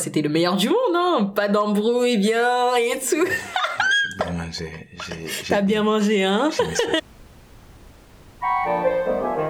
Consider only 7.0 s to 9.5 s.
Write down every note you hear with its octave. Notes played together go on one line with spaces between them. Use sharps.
F#5 G5 A#5 B5 C#6
A#2 D3 F3 G5 A5
C5
D3 D#3 G3 A3 B3
G#2 F3 G4 E5 G#5
D#3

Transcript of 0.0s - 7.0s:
C'était le meilleur du monde, hein? Pas d'embrouille, bien, et tout. T'as bien mangé, hein?